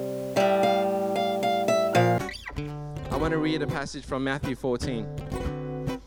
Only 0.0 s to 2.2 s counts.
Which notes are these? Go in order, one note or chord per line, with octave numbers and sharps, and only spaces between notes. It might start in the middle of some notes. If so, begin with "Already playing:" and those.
Already playing: C3 G3
A2 G3 E5
F5
F5
F5
E5
A#2 F3 F5